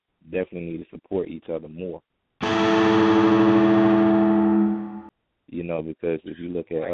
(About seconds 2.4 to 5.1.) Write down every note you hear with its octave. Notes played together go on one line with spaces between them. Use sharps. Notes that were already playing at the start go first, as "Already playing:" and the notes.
G#3 E4 A4